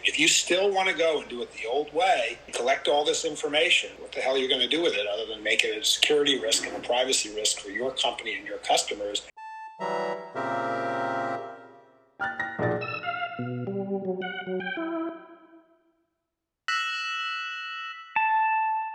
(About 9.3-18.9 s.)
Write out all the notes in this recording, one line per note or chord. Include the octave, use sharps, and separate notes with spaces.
A5
E3 F#3 G3 E5 A#5
A#2 C#3 C4 G4 A#4 E5
G5 F6 F#6 A6
A#6
B1 A#2 F3 G#4 D5 A6
E6
F5
B2
G3
F#3
F#5
F#3
G5
E4
E6 F#6 A#6 B6 E7 F#7
A5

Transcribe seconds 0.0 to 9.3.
If you still want to go and do it the old way, collect all this information, what the hell are you going to do with it other than make it a security risk and a privacy risk for your company and your customers?